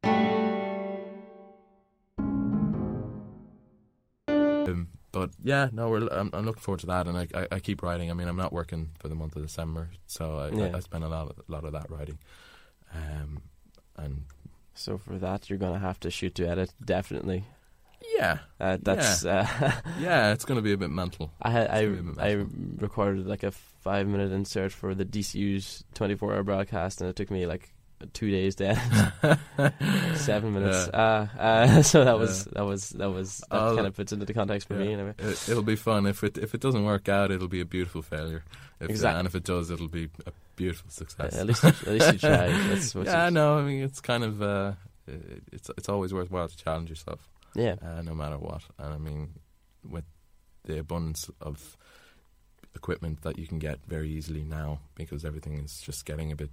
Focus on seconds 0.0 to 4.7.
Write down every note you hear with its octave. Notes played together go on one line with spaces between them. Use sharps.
G3 A3 F#4
E1 A#1 G#3 C#4
C2 D#3 G#3 A3
G#1 C#2 G#2 B2
D4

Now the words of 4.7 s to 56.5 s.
Um, but yeah, no, we're, I'm, I'm looking forward to that, and I, I, I keep writing. I mean, I'm not working for the month of December, so I, Yeah. I, I spend a lot, a lot of that writing. Um, and so for that, you're gonna have to shoot to edit. Definitely. Yeah, Uh, that's. Uh, yeah, it's going to be a bit mental. I had I It's I recorded like a five minute insert for the DCU's 24 hour broadcast, and it took me like two days to edit. Seven minutes. Yeah. Uh, uh, so that was Yeah. that was that was that I'll- kind of puts into the context for me anyway. It, it'll be fun. If it if it doesn't work out, it'll be a beautiful failure. If, Exactly. and if it does, it'll be a beautiful Uh, success. at least at least you what yeah, no, I mean it's kind of uh, it's it's always worthwhile to challenge yourself, yeah. uh, no matter what. And I mean, with the abundance of equipment that you can get very easily now, because everything is just getting a bit